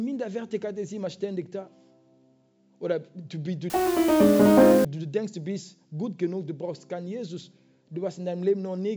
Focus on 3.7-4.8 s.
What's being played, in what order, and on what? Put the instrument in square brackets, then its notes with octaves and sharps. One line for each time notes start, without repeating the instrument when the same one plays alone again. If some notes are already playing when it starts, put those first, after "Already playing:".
[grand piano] F#4
F4
E4
D#4
[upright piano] G#3 [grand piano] D4
[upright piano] G#3
[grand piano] D#4
[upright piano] C4 [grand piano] F4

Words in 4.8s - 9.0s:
du denkst, du bist gut genug, du brauchst keinen Jesus. Du hast in deinem Leben noch nie